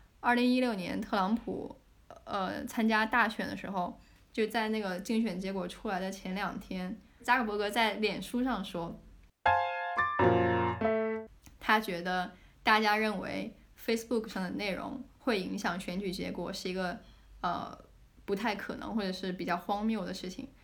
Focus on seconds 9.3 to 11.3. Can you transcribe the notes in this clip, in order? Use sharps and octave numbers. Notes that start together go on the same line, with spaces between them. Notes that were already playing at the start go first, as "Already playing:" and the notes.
C5 F5 G#5 A5 G#6
C6 D6 A6
F#2 A#2 F3
A3 E5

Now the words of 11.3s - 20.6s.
他觉得 大家认为 Facebook 上的内容会影响选举结果是一个 呃不太可能或者是比较荒谬的事情。